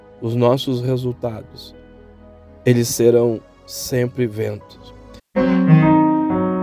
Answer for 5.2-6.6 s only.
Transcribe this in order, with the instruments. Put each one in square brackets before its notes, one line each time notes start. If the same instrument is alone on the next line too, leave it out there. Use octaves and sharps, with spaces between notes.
[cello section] F#3 [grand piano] C4
[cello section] D#3
[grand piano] D#4
F#3